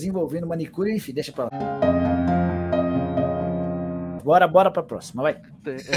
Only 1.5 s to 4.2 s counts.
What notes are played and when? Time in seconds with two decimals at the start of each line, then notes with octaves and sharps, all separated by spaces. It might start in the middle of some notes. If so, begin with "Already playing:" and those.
Already playing: C#3 G5
1.60 G#3 F5
1.82 F2 D#5
2.05 F2 F5
2.27 F3 F5
2.50 F3
2.72 F2 D#5
2.95 C#3
3.17 C#3 D#5
3.40 F3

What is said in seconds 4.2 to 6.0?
Bora, bora para a próxima, vai.